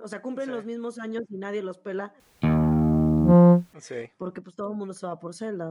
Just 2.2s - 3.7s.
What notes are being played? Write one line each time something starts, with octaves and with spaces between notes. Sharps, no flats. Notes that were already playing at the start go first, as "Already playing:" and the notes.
D#2
F3